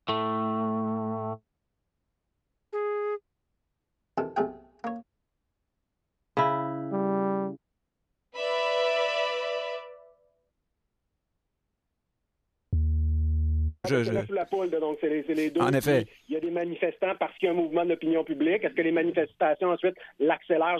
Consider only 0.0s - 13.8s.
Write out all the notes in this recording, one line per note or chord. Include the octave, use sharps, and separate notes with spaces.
A2 A3
G#4
C3 D#3 E3 A4
B1 C3 A3 G#4 G5
A#3 C#5
C#3 E4
G3
B4 D5 E5 B5
D#2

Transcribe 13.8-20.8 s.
je, je... La poule, donc c'est les, deux. En effet. Il y a des manifestants parce qu'il y a un mouvement d'opinion publique. Est-ce que les manifestations ensuite l'accélèrent?